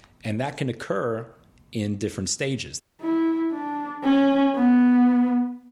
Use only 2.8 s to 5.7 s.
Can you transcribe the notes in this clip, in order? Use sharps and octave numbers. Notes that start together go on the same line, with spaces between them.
E4
D4
C#4
B3